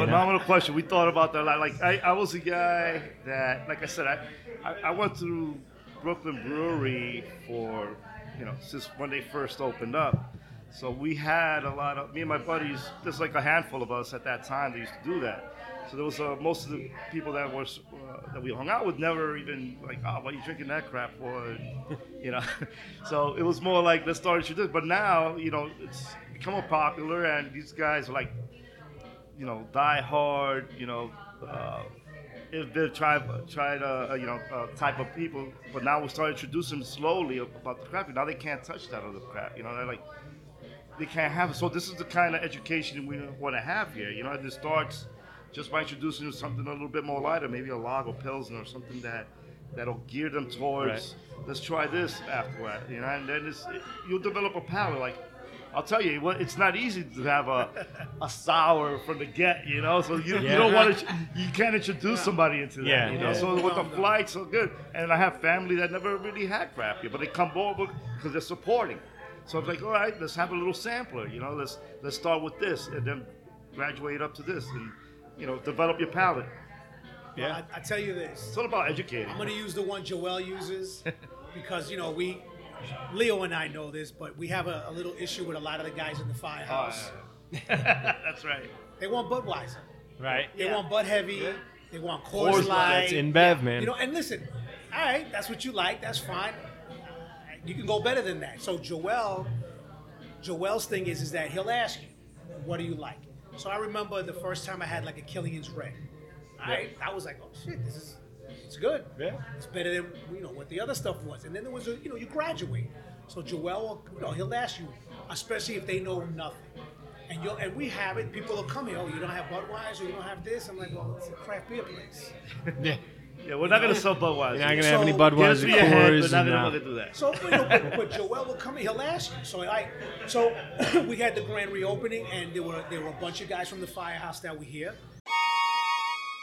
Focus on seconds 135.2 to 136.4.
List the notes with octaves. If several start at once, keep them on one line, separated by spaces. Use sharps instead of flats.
A#5 C#6 D#6